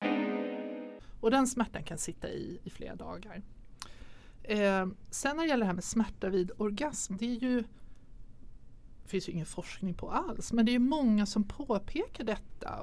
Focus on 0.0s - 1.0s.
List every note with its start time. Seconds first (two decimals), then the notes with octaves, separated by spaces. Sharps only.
0.02 G#3 B3 C4 D4 D#4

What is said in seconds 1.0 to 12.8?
Och den smärtan kan sitta i i flera dagar. Eh, sen när det gäller det här med smärta vid orgasm, det är ju det finns ju ingen forskning på alls, men det är många som påpekar detta.